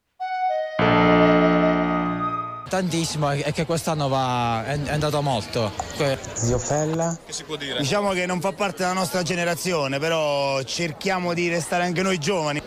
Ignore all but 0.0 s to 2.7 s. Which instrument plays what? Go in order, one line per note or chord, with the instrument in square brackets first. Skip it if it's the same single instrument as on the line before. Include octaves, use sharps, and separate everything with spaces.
[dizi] F#5
D#5
[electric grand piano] A#1 A4
[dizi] D#6